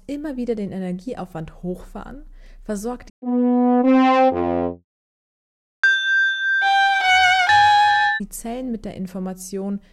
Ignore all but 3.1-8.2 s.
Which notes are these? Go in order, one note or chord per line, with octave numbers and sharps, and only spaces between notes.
B3
C4
F2
G6
G5
F#5
G#5 A6